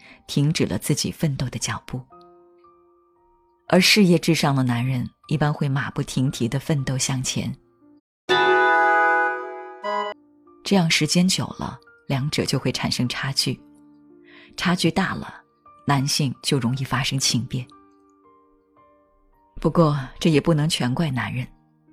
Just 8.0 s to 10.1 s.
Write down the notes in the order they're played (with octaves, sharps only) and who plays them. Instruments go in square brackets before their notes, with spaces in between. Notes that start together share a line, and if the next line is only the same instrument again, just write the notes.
[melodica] E4 G#4 B4 [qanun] F#4 A5 B5
[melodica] G#3 B5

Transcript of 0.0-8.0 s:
停止了自己奋斗的脚步。而事业至上的男人一般会马不停蹄的奋斗向前，